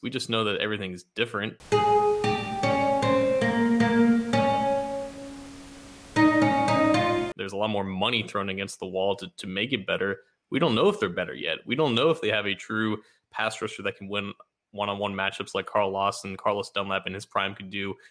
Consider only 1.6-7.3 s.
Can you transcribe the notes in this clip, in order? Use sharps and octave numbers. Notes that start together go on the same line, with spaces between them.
G#4
G4
C#4
C4
A#3
A#3
C#4
D#4
C#4
D#4
F4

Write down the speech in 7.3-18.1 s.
There's a lot more money thrown against the wall to, to make it better. We don't know if they're better yet. We don't know if they have a true pass rusher that can win one on one matchups like Carl Lawson, Carlos Dunlap in his prime could do,